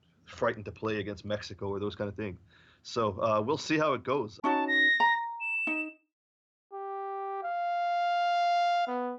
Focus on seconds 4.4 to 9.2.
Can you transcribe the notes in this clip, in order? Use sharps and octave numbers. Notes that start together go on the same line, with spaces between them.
C#4 D#4 F#4 A5
A#6
A#5
E7
D#4
G4
F5
B3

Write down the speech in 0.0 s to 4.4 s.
frightened to play against Mexico or those kind of things. So uh, we'll see how it goes.